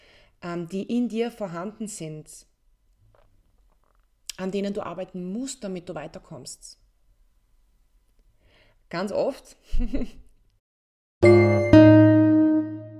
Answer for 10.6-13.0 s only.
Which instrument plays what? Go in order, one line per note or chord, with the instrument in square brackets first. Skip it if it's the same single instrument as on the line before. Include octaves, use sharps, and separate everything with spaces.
[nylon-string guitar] G#2 [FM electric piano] F4 D5 C7
[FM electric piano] A2 [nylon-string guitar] D#4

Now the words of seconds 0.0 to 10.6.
die in dir vorhanden sind, an denen du arbeiten musst, damit du weiterkommst. Ganz oft,